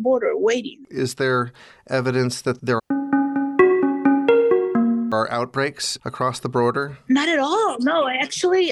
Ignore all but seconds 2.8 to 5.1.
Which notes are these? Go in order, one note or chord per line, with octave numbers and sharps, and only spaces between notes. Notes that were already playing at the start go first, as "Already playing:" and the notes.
C#4
C#4
C#4
F#4
C#4
C#4
A#4
F#4
A#3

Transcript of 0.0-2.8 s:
border waiting. Is there evidence that there